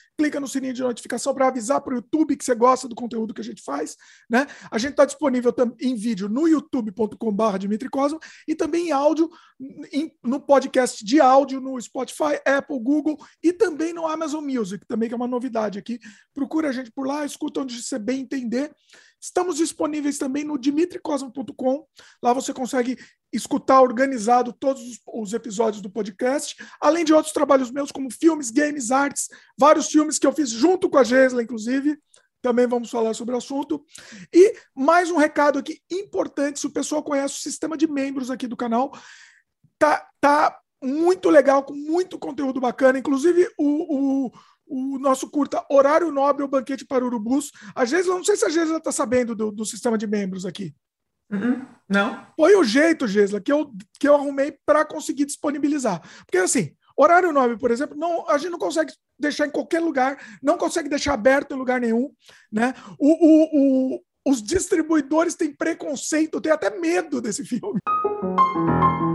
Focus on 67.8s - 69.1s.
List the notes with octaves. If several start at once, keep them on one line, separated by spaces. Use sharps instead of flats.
D#6
G#4
F#3
C6
E3
E1
C6
E3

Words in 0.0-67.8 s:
clica no sininho de notificação para avisar para o YouTube que você gosta do conteúdo que a gente faz. Né? A gente está disponível em vídeo no youtube.com.br Dimitri Cosmo e também em áudio em, no podcast de áudio no Spotify, Apple, Google e também no Amazon Music, também que é uma novidade aqui. Procura a gente por lá, escuta onde você bem entender. Estamos disponíveis também no dimitricosmo.com. Lá você consegue escutar organizado todos os, episódios do podcast, além de outros trabalhos meus, como filmes, games, artes, vários filmes que eu fiz junto com a Gesla, inclusive. Também vamos falar sobre o assunto. E mais um recado aqui importante: se o pessoal conhece o sistema de membros aqui do canal, tá, tá muito legal, com muito conteúdo bacana. Inclusive, o, o o nosso curta Horário Nobre ou Banquete para Urubus. A Gisela, não sei se a Gisela está sabendo do, do, sistema de membros aqui. Uhum. Não. Foi o jeito, Gisela, que eu, que eu arrumei para conseguir disponibilizar. Porque assim, horário nobre, por exemplo, não, a gente não consegue deixar em qualquer lugar, não consegue deixar aberto em lugar nenhum. Né? O, o, o, os distribuidores têm preconceito, têm até medo desse filme.